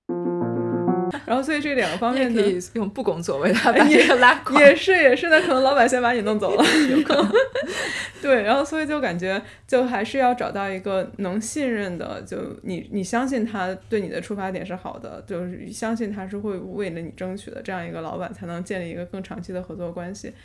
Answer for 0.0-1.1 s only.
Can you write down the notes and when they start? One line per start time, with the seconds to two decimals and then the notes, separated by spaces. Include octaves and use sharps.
0.09 F3
0.25 F3
0.41 A#2
0.56 F3
0.72 F3
0.87 F#3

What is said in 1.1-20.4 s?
然后所以这两个方面可以用不工作为他把这个拉垮。也是也是，那可能老板先把你弄走了，有可能。对，然后所以就感觉就还是要找到一个能信任的，就你你相信他对你的出发点是好的，就是相信他是会为了你争取的这样一个老板，才能建立一个更长期的合作关系。